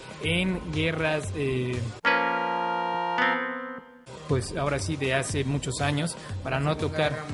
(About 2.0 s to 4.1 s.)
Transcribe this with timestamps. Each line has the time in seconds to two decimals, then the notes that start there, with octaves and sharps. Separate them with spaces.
2.05 F3 A#3 C#4 A#4 B4
3.18 B3 C4